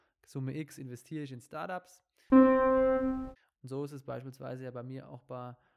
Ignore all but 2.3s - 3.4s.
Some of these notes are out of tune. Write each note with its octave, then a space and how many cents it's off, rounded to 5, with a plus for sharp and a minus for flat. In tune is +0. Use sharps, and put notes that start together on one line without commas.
C4 +0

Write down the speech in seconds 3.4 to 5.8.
Und so ist es beispielsweise ja bei mir auch bei,